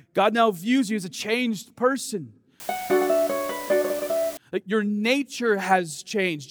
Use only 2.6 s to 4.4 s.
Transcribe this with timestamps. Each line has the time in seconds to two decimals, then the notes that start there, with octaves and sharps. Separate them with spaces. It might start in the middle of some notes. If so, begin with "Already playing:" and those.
2.69 F#5
2.90 D4 F#4 A4 F#5
3.01 F#5
3.09 E5
3.29 C#5
3.49 B4
3.70 D4 F#4 A4 D5
3.84 C#5
3.90 D5
4.02 D5
4.10 E5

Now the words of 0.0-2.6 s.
God now views you as a changed person.